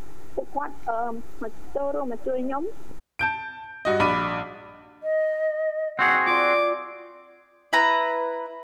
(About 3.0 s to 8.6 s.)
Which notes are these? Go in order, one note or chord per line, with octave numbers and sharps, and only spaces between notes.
A5 G6 D7
G2 F#4 D#5
A#1 D4 B5 B6 D#7
D#5
C4 F#4 G#4 F#5
F4 D5 C6 D6
E4 B4 A#5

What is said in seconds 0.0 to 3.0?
ពួកគាត់អឺមកចូលរួមមកជួយខ្ញុំតែ